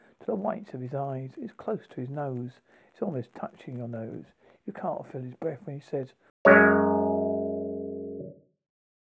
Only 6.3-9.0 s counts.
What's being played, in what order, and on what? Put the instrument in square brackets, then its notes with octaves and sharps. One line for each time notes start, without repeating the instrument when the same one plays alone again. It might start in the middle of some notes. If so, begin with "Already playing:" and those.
[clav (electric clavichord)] F#2 G#3 C#5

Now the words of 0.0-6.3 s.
to the whites of his eyes. It's close to his nose. It's almost touching your nose. You can't feel his breath when he says,